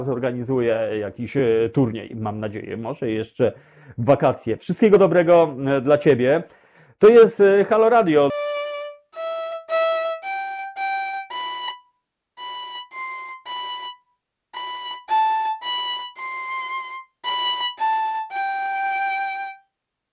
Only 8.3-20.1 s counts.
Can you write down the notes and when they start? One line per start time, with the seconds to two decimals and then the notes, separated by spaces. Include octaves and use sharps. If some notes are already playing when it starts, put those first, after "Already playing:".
Already playing: D5
9.15 E5
9.69 E5
10.24 G5
10.77 G5
11.31 B5
12.39 B5
12.92 C6
13.47 B5
14.55 B5
15.09 A5
15.63 B5
16.17 C6
17.25 B5
17.79 A5
18.32 G5